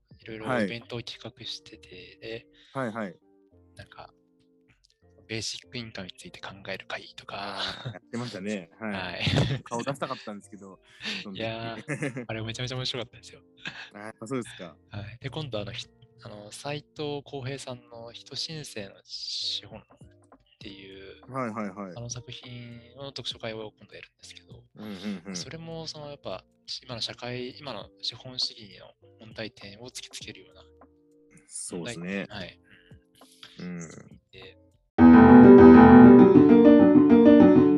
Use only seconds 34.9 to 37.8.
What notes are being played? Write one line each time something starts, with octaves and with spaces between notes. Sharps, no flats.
E2
F1
B2
G3
E2
F1
B2
G3
F#3
D3
A#3
D4
F#3
D3
A#3
D4
F#3
D3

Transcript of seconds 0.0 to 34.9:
いろいろはいイベントを企画してて、で、はいはい。なんか、ベーシックインカムについて考える会とか、やってましたね。はい。はい。顔出したかったんですけど。いやあれめちゃめちゃ面白かったですよ。あそうですか。はい。で、今度あの、ひあの斉藤浩平さんの人申請の資本っていう、はいはいはいあ。の作品の読書会を今度やるんですけど、うんうんうん。それもそのやっぱ今の社会、今の資本主義の問題点を突きつけるようなそうですね。はい。うん。で、